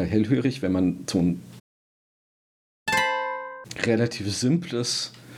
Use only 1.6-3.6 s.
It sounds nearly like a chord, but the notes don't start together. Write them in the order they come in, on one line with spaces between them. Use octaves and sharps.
A5 C5 B5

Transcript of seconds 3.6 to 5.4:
relativ simples